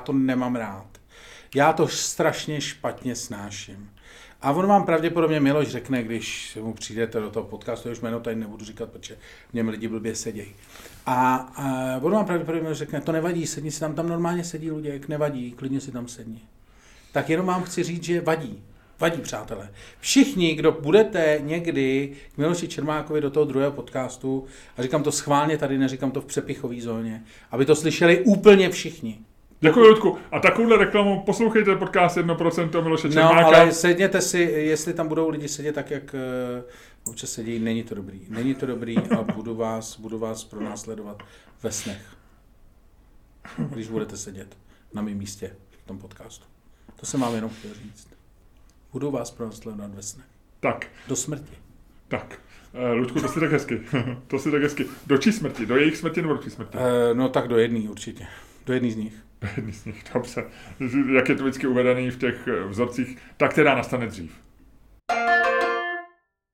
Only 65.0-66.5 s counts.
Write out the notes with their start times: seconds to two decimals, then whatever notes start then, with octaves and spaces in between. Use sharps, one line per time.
65.09 A#3 F5
65.27 F4
65.43 A#3 C5
65.61 F4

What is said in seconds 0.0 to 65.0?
to nemám rád. Já to strašně špatně snáším. A on vám pravděpodobně Miloš řekne, když mu přijdete do toho podcastu, už jméno tady nebudu říkat, protože v něm lidi blbě sedějí. A, a on vám pravděpodobně řekne, to nevadí, sedni si tam, tam normálně sedí Luděk, nevadí, klidně si tam sedni. Tak jenom vám chci říct, že vadí. Vadí, přátelé. Všichni, kdo budete někdy k Miloši Čermákovi do toho druhého podcastu, a říkám to schválně tady, neříkám to v přepichové zóně, aby to slyšeli úplně všichni. Děkuji, Ludku. A takovouhle reklamu poslouchejte podcast 1% Miloše Čermáka. No, ale sedněte si, jestli tam budou lidi sedět tak, jak uh, občas sedí, není to dobrý. Není to dobrý a budu vás, budu vás pronásledovat ve snech. Když budete sedět na mém místě v tom podcastu. To jsem vám jenom chtěl říct. Budu vás pronásledovat ve sne. Tak. Do smrti. Tak. Uh, Ludku, to si tak hezky. to si tak hezky. Do čí smrti? Do jejich smrti nebo do čí smrti? Uh, no tak do jedné určitě. Do jedné z nich. Do jedné z nich, dobře. Jak je to vždycky uvedený v těch eh, vzorcích, tak která nastane dřív.